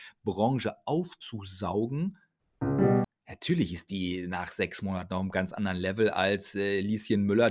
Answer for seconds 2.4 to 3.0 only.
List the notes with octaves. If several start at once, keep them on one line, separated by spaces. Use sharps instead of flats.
C#2
B2 G3